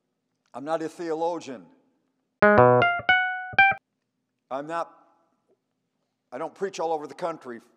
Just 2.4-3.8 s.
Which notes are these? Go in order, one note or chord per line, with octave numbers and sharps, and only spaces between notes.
G#3
B2
F5
F#5
G5